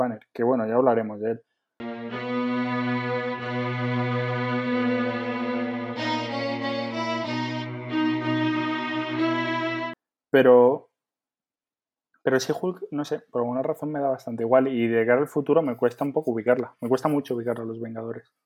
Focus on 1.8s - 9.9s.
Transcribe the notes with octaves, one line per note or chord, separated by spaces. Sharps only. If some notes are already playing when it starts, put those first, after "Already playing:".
Already playing: A#2 A#3
B2 B3
B2 B3
A#2
A#2 D#4
C#4
C#4
E4
B2 D#4
D#4
D#4
B2
E4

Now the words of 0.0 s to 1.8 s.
Banner, que bueno, ya hablaremos de él.